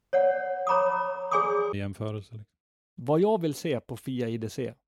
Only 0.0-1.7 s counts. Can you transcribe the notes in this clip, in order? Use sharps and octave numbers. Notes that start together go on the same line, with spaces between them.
C#5 D5 F#5
C#5 A#5 B5 D6 D#6
G#4 D5 G#5 C6 D6 D#6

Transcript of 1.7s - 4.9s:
i jämförelse. Liksom. Vad jag vill se på FIA IDC,